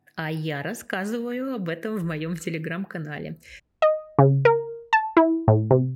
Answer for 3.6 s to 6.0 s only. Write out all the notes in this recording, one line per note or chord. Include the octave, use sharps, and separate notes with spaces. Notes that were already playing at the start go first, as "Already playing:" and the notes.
D#5
C#3
A#4
A5
E4
A2
C3